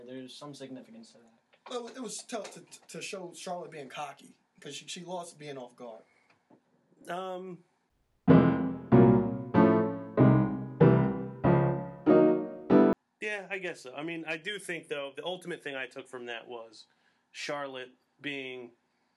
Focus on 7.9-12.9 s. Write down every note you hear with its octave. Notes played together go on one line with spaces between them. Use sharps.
F2 C3 E3 G#3
C2 A#2 F#3 A#3
A2 F3 A3 C#4
C2 C3 D#3 G#3
C2 C3 E3 G3
C#2 C#3 F3
D#3 F#3 A#3 D#4
D3 G3 B3 E4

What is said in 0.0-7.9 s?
There's some significance to that. well, it was tough to, to show Charlotte being cocky because she she lost being off guard. Um,